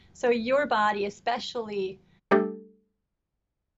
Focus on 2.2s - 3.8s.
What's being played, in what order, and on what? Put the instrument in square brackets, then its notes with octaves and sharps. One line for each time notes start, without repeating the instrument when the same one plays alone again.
[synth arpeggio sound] G3 A3 D4 G4 A4